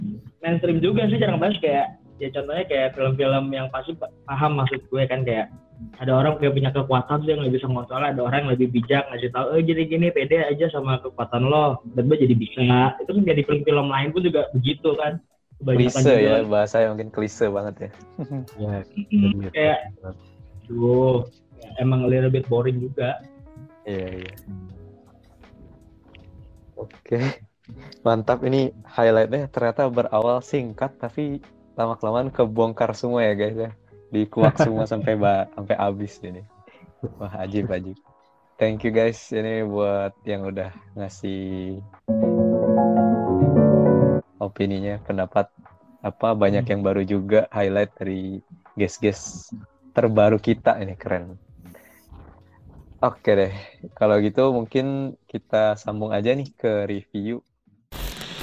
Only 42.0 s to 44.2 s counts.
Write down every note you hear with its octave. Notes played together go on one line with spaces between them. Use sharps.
A2 C#5
F3 B4
A2 C#5
A3 C#5
B4
A2 C#5
F5 G#5
F3
A2 C#5 F5
A3
F#2
D3
A3 B4 D5
F#3 C#5
F#2 B4
D3 C#5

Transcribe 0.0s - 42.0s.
mainstream juga sih jarang banget kayak ya contohnya kayak film-film yang pasti pa- paham maksud gue kan kayak ada orang kayak punya kekuatan dia nggak bisa ngontrol ada orang yang lebih bijak ngasih tahu eh gini gini pede aja sama kekuatan lo. Dan gue jadi bisa. Itu kan jadi film-film lain pun juga begitu kan. Kebanyakan Klise ya, bahasanya mungkin klise banget ya. ya kayak ya, emang a little bit boring juga. Iya, iya. Oke. Mantap ini highlightnya ternyata berawal singkat tapi lama-kelamaan kebongkar semua ya guys ya. Dikuak semua sampai ba sampai habis ini. Wah, ajib ajib. Thank you guys ini buat yang udah ngasih